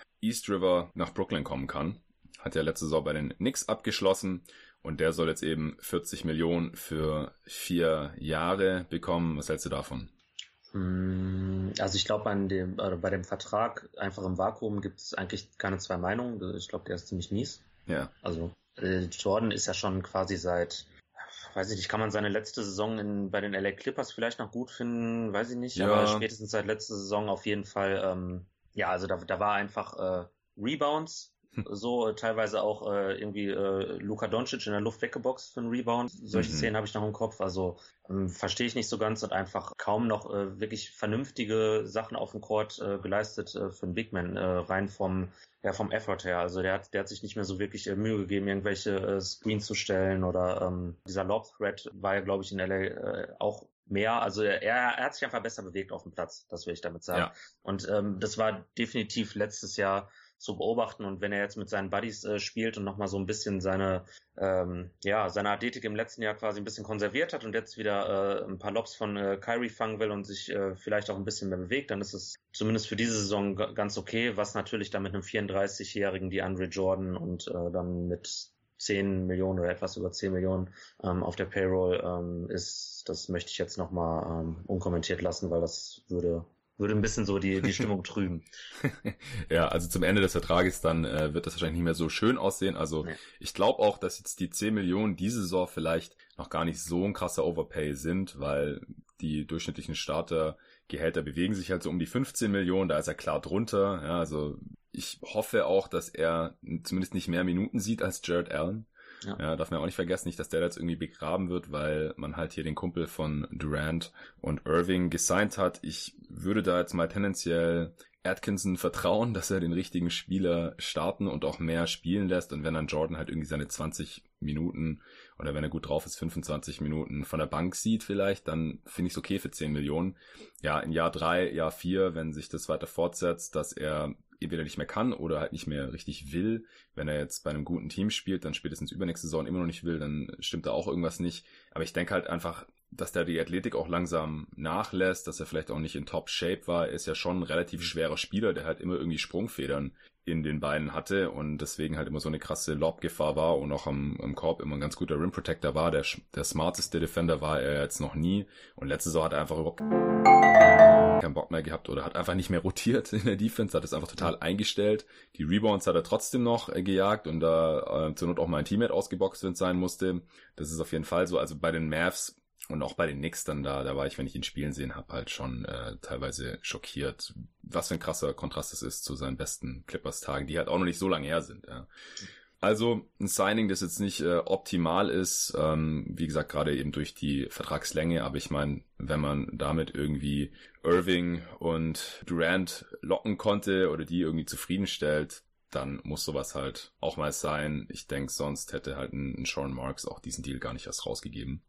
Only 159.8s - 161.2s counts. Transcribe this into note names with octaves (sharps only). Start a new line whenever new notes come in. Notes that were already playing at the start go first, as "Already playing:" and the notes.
Already playing: D2
D3 F3 C4
D2
D3 F3 C4 G5
F1 F5
E5
E2 D3 F5
F1 E5
D3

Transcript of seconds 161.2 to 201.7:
keinen Bock mehr gehabt oder hat einfach nicht mehr rotiert in der Defense, hat es einfach total eingestellt. Die Rebounds hat er trotzdem noch äh, gejagt und da äh, zur Not auch mal ein Teammate ausgeboxt, wenn es sein musste. Das ist auf jeden Fall so. Also bei den Mavs und auch bei den Knicks dann da, da war ich, wenn ich ihn spielen sehen habe, halt schon äh, teilweise schockiert, was für ein krasser Kontrast es ist zu seinen besten Clippers-Tagen, die halt auch noch nicht so lange her sind. Ja. Also ein Signing, das jetzt nicht äh, optimal ist, ähm, wie gesagt, gerade eben durch die Vertragslänge, aber ich meine, wenn man damit irgendwie Irving und Durant locken konnte oder die irgendwie zufriedenstellt, dann muss sowas halt auch mal sein. Ich denke, sonst hätte halt ein, Sean Marks auch diesen Deal gar nicht erst rausgegeben.